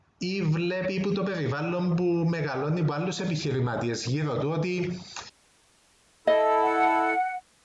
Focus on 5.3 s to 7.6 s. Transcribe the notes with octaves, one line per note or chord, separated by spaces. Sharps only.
E4 A4 D#5
F#5